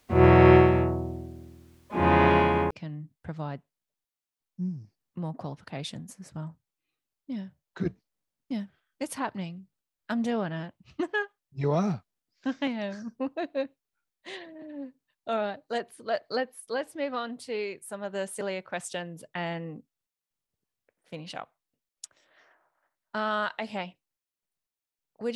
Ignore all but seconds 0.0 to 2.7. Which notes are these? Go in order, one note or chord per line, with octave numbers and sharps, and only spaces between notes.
E2 B2 F#3
E2 C#3 F3 G#3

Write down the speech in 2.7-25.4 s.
can provide Mm, more qualifications as well. Yeah, good. Yeah, it's happening. I'm doing it. You are. I am. All right, let's let let's let's move on to some of the sillier questions and finish up. Uh, okay. Would